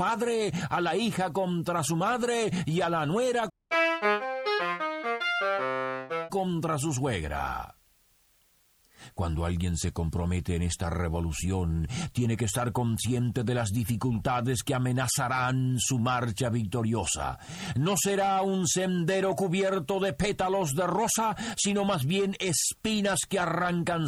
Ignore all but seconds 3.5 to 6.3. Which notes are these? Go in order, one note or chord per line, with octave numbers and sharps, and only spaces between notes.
E4
G#3
C4
G#4
F3
D#4
A#3
F5
G3
C3
E3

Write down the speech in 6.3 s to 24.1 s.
contra su suegra. Cuando alguien se compromete en esta revolución, tiene que estar consciente de las dificultades que amenazarán su marcha victoriosa. No será un sendero cubierto de pétalos de rosa, sino más bien espinas que arrancan